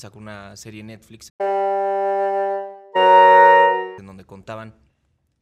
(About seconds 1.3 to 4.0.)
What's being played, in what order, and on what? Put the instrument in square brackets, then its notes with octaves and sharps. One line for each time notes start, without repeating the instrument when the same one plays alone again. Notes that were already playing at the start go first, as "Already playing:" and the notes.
[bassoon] G3
[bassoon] F#3 [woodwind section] A#4 B4 A#5